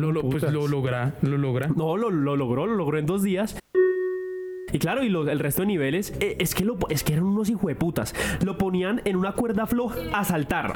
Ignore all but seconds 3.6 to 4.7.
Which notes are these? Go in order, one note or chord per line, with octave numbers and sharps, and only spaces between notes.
F#4